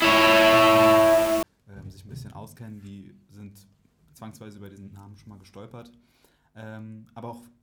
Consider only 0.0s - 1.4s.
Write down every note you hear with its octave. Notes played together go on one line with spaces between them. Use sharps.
E4 C#5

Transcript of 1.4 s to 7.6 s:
ähm, sich ein bisschen auskennen. Die sind zwangsweise über diesen Namen schon mal gestolpert. Ähm, aber auch,